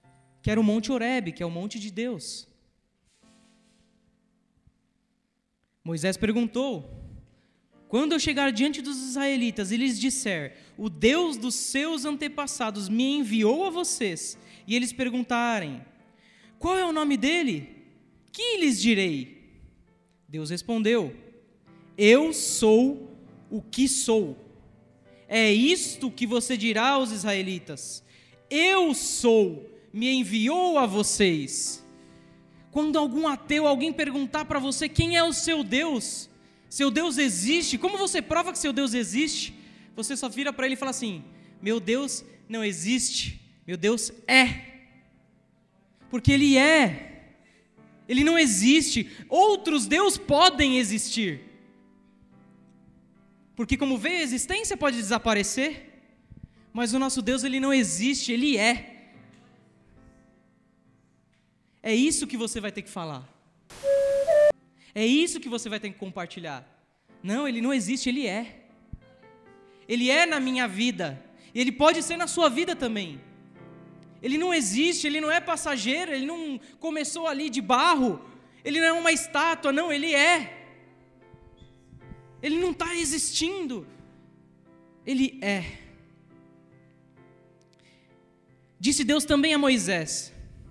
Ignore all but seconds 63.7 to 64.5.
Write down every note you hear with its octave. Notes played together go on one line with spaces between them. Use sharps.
C#5
E5
D5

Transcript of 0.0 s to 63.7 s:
que era o Monte Horebe, que é o monte de Deus. Moisés perguntou: Quando eu chegar diante dos israelitas e lhes disser, o Deus dos seus antepassados me enviou a vocês, e eles perguntarem, qual é o nome dele? Que lhes direi? Deus respondeu: eu sou o que sou. É isto que você dirá aos israelitas: Eu sou, me enviou a vocês. Quando algum ateu, alguém perguntar para você quem é o seu Deus, seu Deus existe, como você prova que seu Deus existe? Você só vira para ele e fala assim: Meu Deus não existe, meu Deus é. Porque Ele é, Ele não existe. Outros deuses podem existir, porque como veio a existência pode desaparecer, mas o nosso Deus ele não existe, ele é. É isso que você vai ter que falar.